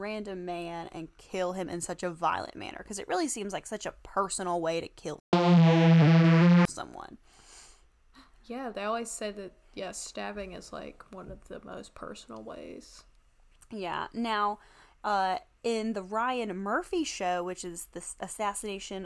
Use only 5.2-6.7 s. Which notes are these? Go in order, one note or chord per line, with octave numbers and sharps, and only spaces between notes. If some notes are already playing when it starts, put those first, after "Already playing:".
F3
E3
D3
E3
E3
F3